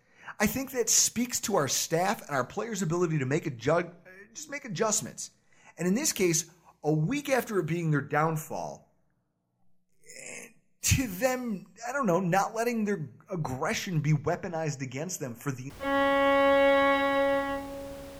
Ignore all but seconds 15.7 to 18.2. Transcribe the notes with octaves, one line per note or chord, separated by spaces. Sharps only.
C#4 C#5